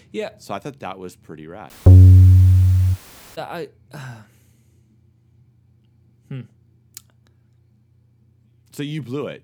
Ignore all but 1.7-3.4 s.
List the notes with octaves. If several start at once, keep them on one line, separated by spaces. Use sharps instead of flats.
F#2